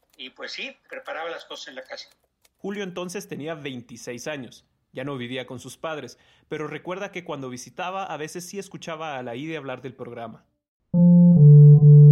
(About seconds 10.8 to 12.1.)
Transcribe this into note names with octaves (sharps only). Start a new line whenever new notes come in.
F3
D3
D3